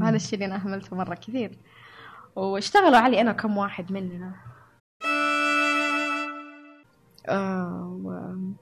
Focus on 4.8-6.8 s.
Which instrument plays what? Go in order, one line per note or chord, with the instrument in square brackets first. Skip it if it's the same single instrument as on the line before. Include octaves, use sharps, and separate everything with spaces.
[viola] D4 E5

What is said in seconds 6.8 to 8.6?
آه